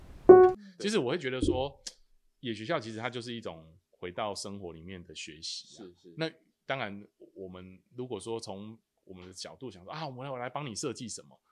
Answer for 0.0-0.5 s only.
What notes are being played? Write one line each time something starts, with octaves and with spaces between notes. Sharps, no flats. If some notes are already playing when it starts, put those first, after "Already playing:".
F#4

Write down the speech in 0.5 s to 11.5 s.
嗯其实我会觉得说，野学校其实它就是一种回到生活里面的学习、啊。是是，那当然，我们如果说从我们的角度想说啊，我们要来帮你设计什么，